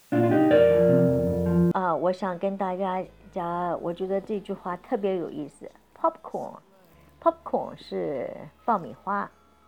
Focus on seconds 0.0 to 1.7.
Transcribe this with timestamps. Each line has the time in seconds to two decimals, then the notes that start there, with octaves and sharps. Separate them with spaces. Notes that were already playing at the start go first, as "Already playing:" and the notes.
0.12 A#2 D4 F4
0.24 F4
0.31 C2 D#4 G4
0.50 F2 A#4 D5
0.70 F3
0.89 C3
1.07 F2
1.27 F2
1.46 F3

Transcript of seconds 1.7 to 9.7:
呃，我想跟大家讲，我觉得这句话特别有意思。Popcorn，Popcorn 是 爆米花